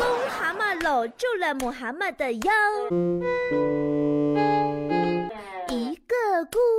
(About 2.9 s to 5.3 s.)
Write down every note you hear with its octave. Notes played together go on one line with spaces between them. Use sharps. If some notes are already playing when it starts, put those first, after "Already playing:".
Already playing: F3
B4
D3
G#4
F3 G#4